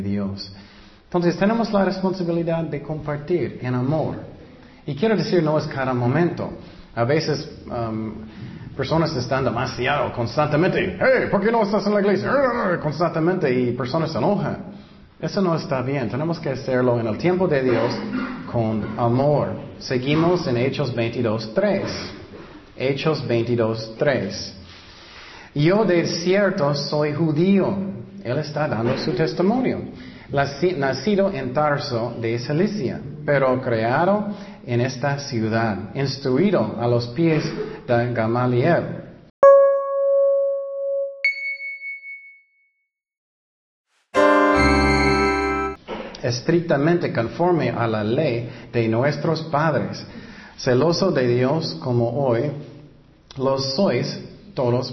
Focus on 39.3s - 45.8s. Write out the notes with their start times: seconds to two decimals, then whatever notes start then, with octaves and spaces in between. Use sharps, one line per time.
39.43 C#5
41.24 C#7
44.15 G#3 D4 G4 C5 F5
44.54 C#2 E4 G5 E6 C7 C#7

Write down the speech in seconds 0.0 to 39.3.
Dios. Entonces tenemos la responsabilidad de compartir en amor. Y quiero decir, no es cada momento. A veces um, personas están demasiado constantemente, hey, ¿por qué no estás en la iglesia? Constantemente y personas se enojan. Eso no está bien. Tenemos que hacerlo en el tiempo de Dios con amor. Seguimos en Hechos 22.3. Hechos 22.3. Yo de cierto soy judío. Él está dando su testimonio. Nacido en Tarso de Cilicia, pero creado en esta ciudad, instruido a los pies de Gamaliel,